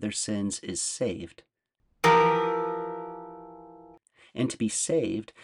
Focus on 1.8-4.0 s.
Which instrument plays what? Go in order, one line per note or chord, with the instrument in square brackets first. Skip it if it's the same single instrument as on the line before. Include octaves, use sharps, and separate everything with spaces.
[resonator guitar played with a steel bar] E3 F3 G4 A#4